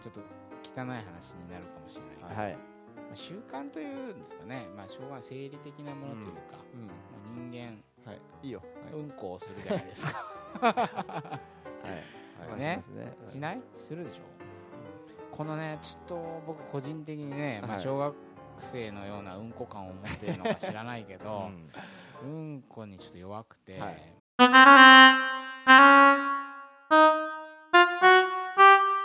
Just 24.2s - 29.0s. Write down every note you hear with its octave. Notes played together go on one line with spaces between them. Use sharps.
B3
C4
C#4
C4
C4
C#4
D#4
F4
F#4
G4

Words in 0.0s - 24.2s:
ちょっと汚い話になるかもしれないけど、はい。まあ習慣というんですかね、まあ、しょうがない生理的なものというか、うん。まあ人間はい。いいよ。はい。うんこをするじゃないですか。はい。ね。しますね。しない？するでしょこのねちょっと僕個人的にね、まあ、はい小学生のようなうんこ感を持ってるのか知らないけうど、 ん。うんこにちょっと弱くて、はい。